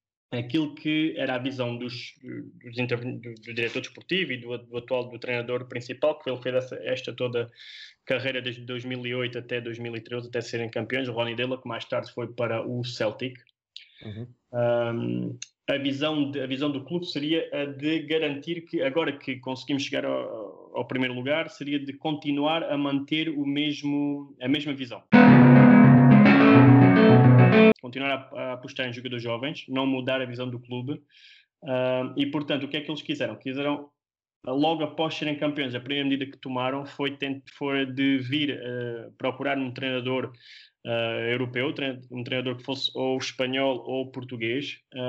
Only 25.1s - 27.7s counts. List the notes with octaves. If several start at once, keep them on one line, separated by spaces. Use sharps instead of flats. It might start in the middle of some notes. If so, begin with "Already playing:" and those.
G#3 B3
C#3
C#3
G#3
G#3
C#3
C#3
G#3
F#3 C#4
A3
B2
B2
F#3
A3
B2
B2
F#3
A3